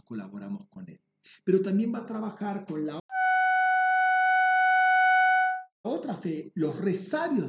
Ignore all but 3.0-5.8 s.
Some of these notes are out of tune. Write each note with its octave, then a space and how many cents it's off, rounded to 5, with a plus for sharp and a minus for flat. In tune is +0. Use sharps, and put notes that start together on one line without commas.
F#5 +10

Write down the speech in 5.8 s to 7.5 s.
otra fe, los resabios